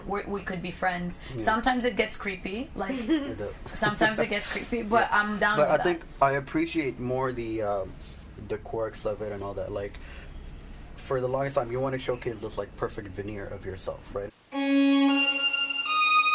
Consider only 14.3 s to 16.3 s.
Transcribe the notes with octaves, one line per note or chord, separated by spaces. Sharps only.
C#4
F6
D#6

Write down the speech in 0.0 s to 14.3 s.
We're, we could be friends. Sometimes it gets creepy. Like It sometimes it gets creepy, but I'm down but with I that. think I appreciate more the um, the quirks of it and all that. Like for the longest time, you want to showcase this like perfect veneer of yourself, right?